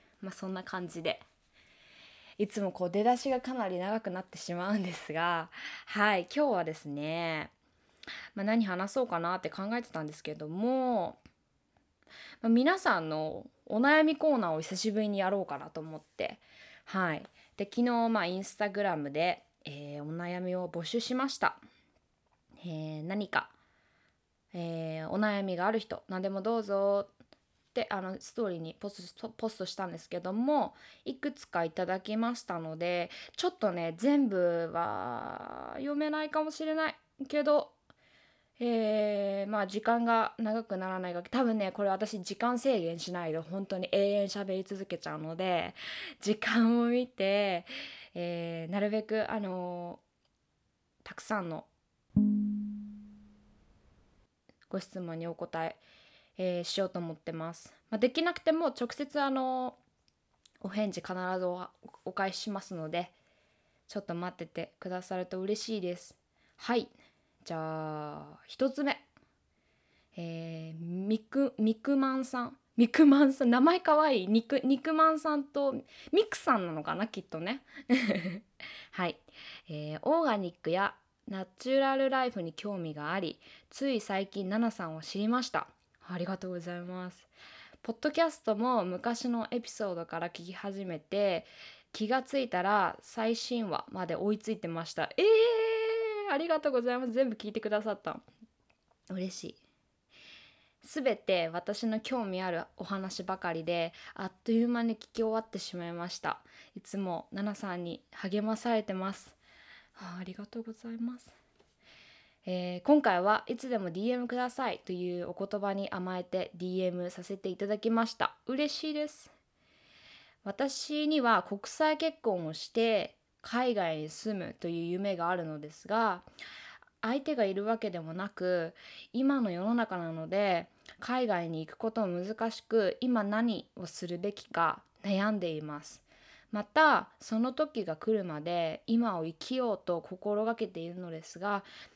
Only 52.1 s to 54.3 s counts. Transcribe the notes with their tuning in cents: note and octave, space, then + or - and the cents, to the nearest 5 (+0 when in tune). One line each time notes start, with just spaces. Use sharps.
G#3 +0 C4 -25